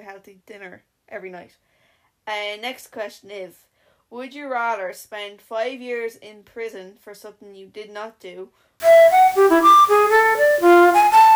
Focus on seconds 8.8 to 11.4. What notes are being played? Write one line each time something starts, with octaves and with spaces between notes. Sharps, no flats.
E5
F#5
G4
E4
D6
G#4
A4
D5
F4
G#5
A5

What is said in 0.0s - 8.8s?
healthy dinner every night. Uh, next question is Would you rather spend five years in prison for something you did not do